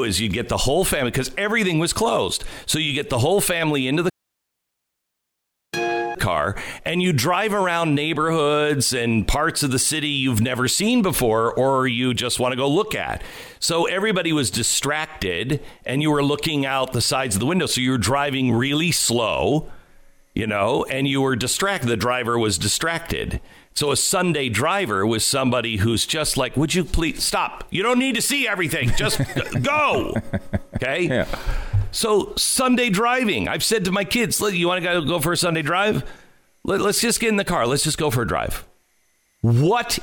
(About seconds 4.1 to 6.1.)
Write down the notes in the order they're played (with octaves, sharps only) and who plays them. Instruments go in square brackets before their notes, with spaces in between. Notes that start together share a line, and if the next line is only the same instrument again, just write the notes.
[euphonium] F4 [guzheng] G#5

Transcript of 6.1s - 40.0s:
car and you drive around neighborhoods and parts of the city you've never seen before or you just want to go look at. So everybody was distracted and you were looking out the sides of the window. So you were driving really slow you know, and you were distracted. The driver was distracted. So a Sunday driver was somebody who's just like, would you please stop? You don't need to see everything. Just go. Okay. Yeah. So Sunday driving, I've said to my kids, you want to go for a Sunday drive? Let's just get in the car. Let's just go for a drive. What